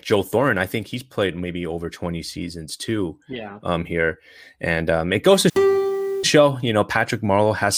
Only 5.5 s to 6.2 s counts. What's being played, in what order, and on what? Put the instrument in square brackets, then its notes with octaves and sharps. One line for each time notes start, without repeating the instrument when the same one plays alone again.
[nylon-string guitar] G4